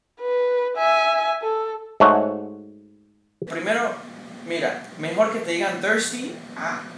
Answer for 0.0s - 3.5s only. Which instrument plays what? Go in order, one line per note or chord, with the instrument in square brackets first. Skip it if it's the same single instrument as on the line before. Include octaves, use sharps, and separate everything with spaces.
[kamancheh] B4
E5 G#5
A4
[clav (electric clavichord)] G#2 A3 F#4 C#5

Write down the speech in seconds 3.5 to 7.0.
primero, mira, mejor que te digan thirsty a